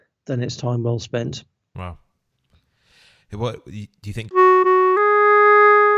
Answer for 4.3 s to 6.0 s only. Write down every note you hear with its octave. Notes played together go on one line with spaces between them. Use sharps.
F#4
F#4
G#4